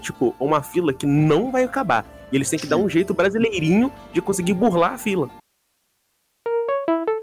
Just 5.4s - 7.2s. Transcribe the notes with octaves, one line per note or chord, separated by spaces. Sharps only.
A#4
C#5
E4
A4